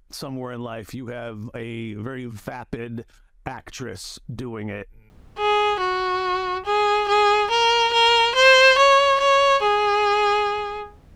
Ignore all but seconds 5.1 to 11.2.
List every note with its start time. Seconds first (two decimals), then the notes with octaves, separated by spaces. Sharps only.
5.38 G#4
5.81 F#4
6.65 G#4
7.08 G#4
7.50 A#4
7.93 A#4
8.35 C5
8.78 C#5
9.20 C#5
9.63 G#4